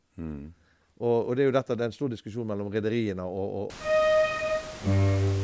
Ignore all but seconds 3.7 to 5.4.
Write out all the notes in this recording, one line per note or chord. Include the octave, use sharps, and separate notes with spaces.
D#5
G2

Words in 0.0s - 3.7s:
Mm. Og, og, det er jo dette, det er en stor diskusjon mellom rederiene og, og,